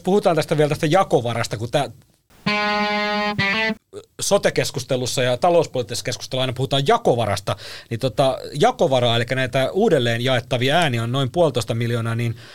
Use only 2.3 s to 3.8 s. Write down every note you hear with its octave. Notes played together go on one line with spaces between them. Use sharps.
G#3
G3
A3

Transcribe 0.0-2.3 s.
puhutaan tästä vielä tästä jakovarasta, kun tämä